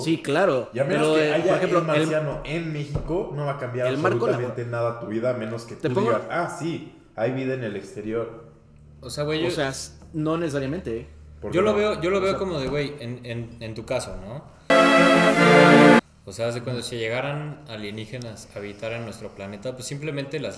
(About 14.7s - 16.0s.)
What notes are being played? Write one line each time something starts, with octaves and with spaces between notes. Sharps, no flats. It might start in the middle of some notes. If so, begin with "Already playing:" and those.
Already playing: F3 A3 C#4 E5
D3 F3 A#3 D4 F5